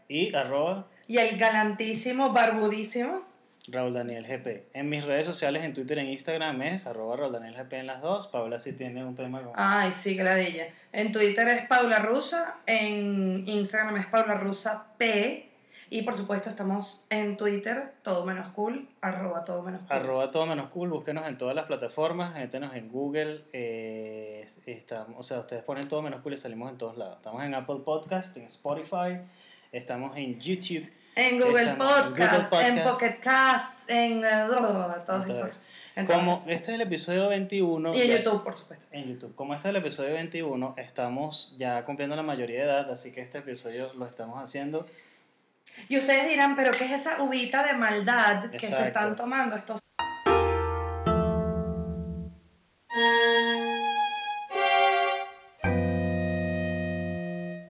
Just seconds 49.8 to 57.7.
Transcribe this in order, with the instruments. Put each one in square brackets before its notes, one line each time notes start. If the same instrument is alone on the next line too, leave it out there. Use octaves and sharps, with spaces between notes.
[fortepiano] A#5
[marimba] E2 [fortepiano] F4 G4 A4 [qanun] A#4 G#5
[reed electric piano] D2 E3 F3 [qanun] A3 [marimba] E6
[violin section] A#3 A#5 G#6
G#5
G4 C#5 F5 G5
[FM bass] F#2 [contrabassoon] F3 [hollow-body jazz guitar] B3 B4 G5 [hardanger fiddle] D#5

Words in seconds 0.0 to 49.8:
y arroba Y el galantísimo, barbudísimo. Raúl Daniel GP. En mis redes sociales, en Twitter, en Instagram es arroba Raúl Daniel GP en las dos. Paula sí tiene un tema con... Ay, sí, gladilla. En Twitter es Paula Rusa. En Instagram es Paula Rusa P. Y por supuesto estamos en Twitter, todo menos cool, arroba todo menos cool. Arroba todo menos cool, búsquenos en todas las plataformas, métenos en Google, eh, estamos, o sea, ustedes ponen todo menos cool y salimos en todos lados. Estamos en Apple Podcast, en Spotify, estamos en YouTube, En Google Podcast, en. Pocket Cast, en eh, todos Entonces, esos. Como este es el episodio 21... Y en ya- YouTube, por supuesto. En YouTube. Como este es el episodio 21, estamos ya cumpliendo la mayoría de edad, así que este episodio lo estamos haciendo. Y ustedes dirán, pero ¿qué es esa uvita de maldad que se están tomando estos